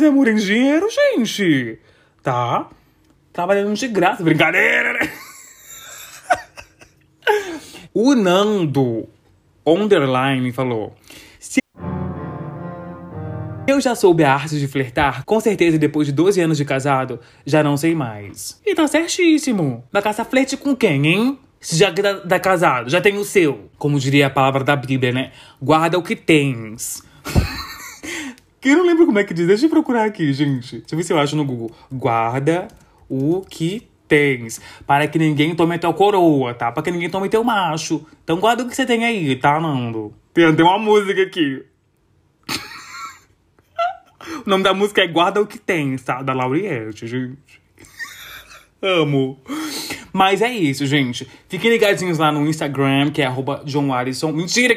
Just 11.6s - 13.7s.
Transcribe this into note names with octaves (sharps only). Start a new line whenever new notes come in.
F2 B2 D3 F3 F#3
B2 D3 E3 F3
F2 E3 F3
G2 A#2 D#3